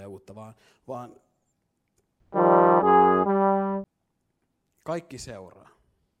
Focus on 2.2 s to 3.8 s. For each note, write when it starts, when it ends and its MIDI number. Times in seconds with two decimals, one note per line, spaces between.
2.35 2.81 51
2.35 2.81 53
2.35 2.81 55
2.82 3.25 42
2.82 3.25 68
3.26 3.78 55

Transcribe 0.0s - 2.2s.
ja uutta, vaan, vaan